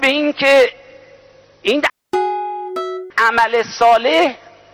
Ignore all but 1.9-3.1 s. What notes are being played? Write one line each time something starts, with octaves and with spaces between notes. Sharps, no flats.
F#4 G#4
E5